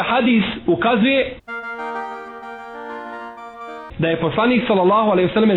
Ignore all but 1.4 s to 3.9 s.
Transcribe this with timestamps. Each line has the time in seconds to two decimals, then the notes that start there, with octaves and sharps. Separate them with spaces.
1.48 A#3 F5
1.63 A#3 F5
1.78 D#4 G5
1.94 G4 G5
2.10 A#3
2.26 A#3
2.42 A#3 G5
2.58 A#3
2.74 D4
2.89 F4
3.05 A#3
3.12 A#5
3.21 A#3
3.37 A#3 D6
3.53 A#3
3.60 D6
3.68 D#4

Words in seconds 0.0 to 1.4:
hadis ukazuje